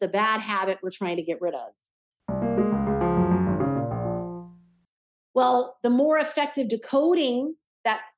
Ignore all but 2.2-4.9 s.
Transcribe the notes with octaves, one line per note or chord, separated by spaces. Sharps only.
C2
A#3
G#3
C#2
C#2
F3
F#2
F#2
G#1
C#3
A#2
A#1
F3